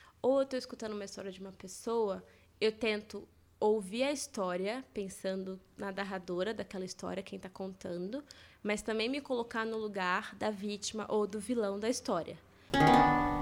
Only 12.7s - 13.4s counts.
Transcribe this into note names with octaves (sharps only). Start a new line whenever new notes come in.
C#4
D#3
B3
D4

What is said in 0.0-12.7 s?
ou eu tô escutando uma história de uma pessoa, eu tento ouvir a história, pensando na narradora daquela história, quem tá contando, mas também me colocar no lugar da vítima ou do vilão da história.